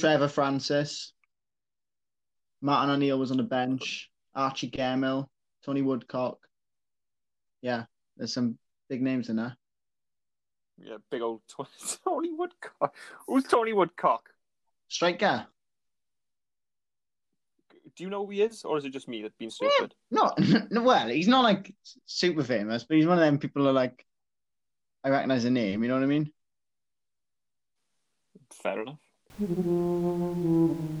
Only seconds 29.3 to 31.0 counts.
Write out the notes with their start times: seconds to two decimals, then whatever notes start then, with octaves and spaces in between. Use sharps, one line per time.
29.38 G#3
29.48 F3
29.56 F#3
29.64 F3
30.41 E3
30.68 D3
30.76 D#3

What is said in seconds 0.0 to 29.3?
Trevor Francis, Martin O'Neill was on the bench. Archie Gemmell, Tony Woodcock. Yeah, there's some big names in there. Yeah, big old Tony, Tony Woodcock. Who's Tony Woodcock? Striker. Do you know who he is, or is it just me that's been stupid? No, no, well, he's not like super famous, but he's one of them people who are like, I recognize the name. You know what I mean? Fair enough.